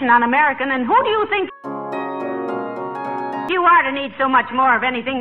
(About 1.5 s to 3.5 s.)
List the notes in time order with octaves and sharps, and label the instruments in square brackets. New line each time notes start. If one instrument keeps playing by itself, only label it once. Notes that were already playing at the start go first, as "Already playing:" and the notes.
Already playing: [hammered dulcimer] C#5
C#3 F3 G#3
C#3 F#3 D#5
A#2 F#3
B2 G#3 F5
C#3 F#3
G#5
B2 F#3 F#5
G#5
C#3 G#3 A#5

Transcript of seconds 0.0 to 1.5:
and un-American, and who do you think